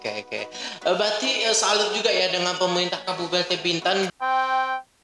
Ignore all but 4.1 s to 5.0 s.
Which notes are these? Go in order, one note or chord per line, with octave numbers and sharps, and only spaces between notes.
C4 G5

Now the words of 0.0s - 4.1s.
oke oke. Eh, berarti uh, salut juga ya dengan pemerintah Kabupaten Bintan